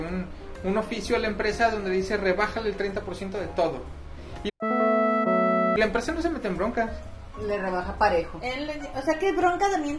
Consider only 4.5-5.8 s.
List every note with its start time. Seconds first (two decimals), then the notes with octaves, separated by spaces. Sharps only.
4.62 A3 E5
4.71 B3
4.80 A3
5.26 F#3 E5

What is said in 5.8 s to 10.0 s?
la empresa no se mete en broncas. Le rebaja parejo. Él le- o sea que bronca también